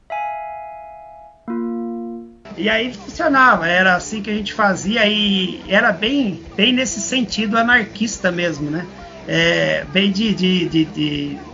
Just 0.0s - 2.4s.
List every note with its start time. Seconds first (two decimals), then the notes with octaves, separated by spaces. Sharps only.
0.10 E5 F5 G#5
1.48 A#3 F4